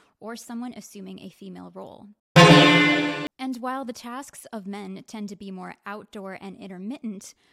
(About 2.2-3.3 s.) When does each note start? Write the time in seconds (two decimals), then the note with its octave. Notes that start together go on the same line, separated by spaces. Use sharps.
2.36 E3
2.43 G#4
2.49 D4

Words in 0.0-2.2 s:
or someone assuming a female role.